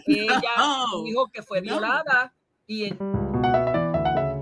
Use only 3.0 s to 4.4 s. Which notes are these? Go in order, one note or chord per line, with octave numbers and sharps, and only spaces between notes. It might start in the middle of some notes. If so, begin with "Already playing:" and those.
Already playing: G3
C#2
B2
F#5
B3 E5
E5
E3 D5
D2 E5
F#5
C#3 E5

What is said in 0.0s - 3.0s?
Ella No. dijo que fue No. violada y,